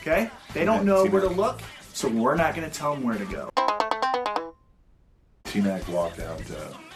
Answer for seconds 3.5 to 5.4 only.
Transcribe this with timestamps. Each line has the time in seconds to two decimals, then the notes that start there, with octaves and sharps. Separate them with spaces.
3.57 C4 E4
3.68 G#3
3.80 A3
3.91 A3
4.02 C4
4.14 B3
4.26 G#3
4.36 E3